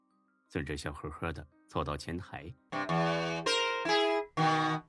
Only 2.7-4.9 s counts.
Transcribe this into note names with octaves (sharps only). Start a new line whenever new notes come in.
G2 C3
E2
A#4 C5
E4 G#4
B2 D#3